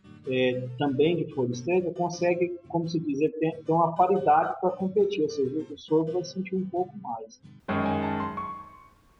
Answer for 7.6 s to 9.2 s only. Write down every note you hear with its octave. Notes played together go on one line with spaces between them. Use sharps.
F#2 D#3 G#3 C#5
G#5
A5
C6
C#6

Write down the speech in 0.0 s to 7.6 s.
é, também de folha estreita, consegue, como se diz, ter, ter uma paridade para competir, ou seja, o sorgo vai sentir um pouco mais